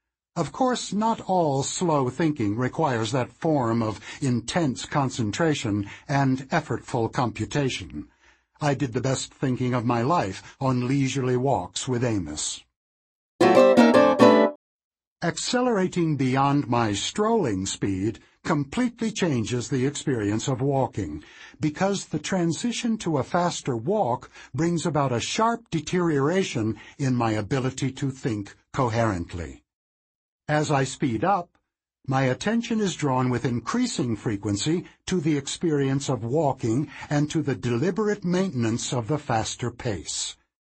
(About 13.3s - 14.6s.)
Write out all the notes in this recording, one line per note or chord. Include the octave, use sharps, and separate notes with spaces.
F#3 A3 B3 E4 F4
G3 C5 D5 E5
A#3 C#4 D#4 A#4 E5 F5
F2 A3 D4 C5 D5 G#5
G3 A3 C#4 D4 B4 E5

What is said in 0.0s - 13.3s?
Of course, not all slow thinking requires that form of intense concentration and effortful computation. I did the best thinking of my life on leisurely walks with Amos.